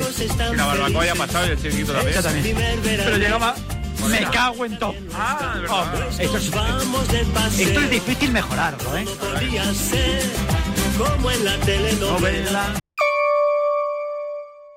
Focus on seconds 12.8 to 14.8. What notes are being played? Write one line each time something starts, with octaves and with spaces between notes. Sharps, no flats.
D5 C#6 D6 D7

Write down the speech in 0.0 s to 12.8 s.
Chicos están Y la barbacoa ya ha pasado y el chiquito también. También. Pero llegaba. Me cago en todo. Ah, de verdad. Hombre, esto es, esto es difícil mejorarlo, ¿eh? Como en la telenovela. Novela.